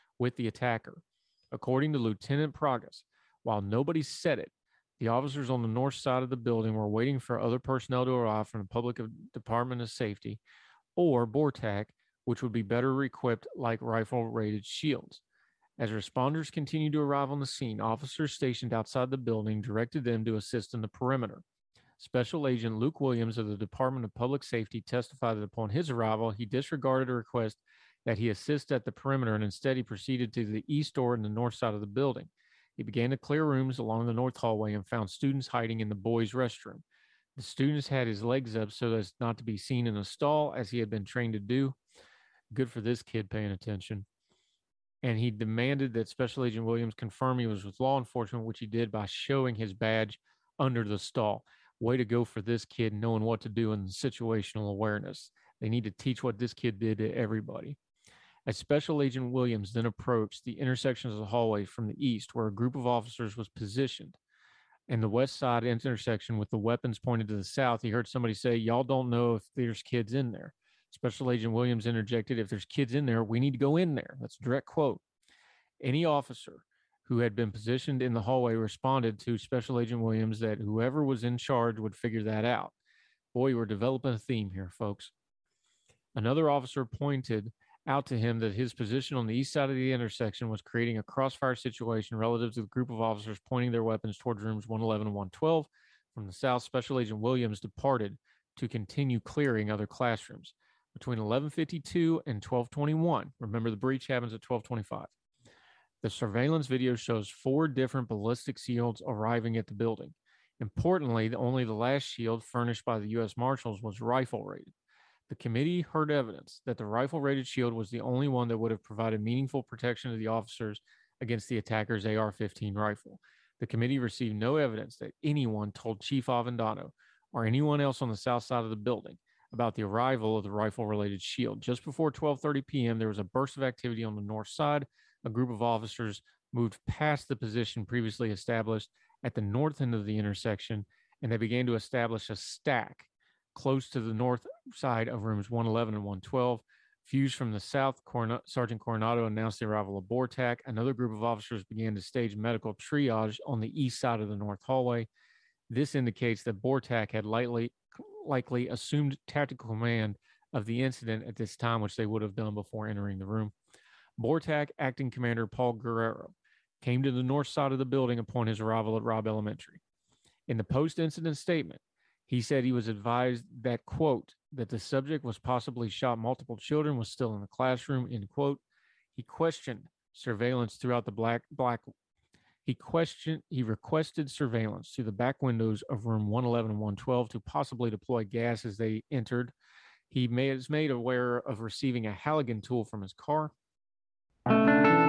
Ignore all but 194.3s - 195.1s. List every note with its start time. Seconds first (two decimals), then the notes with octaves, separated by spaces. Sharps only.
194.46 B2
194.50 C#3 A3
194.64 C#3 D4
194.77 D3
194.84 A4
194.90 E3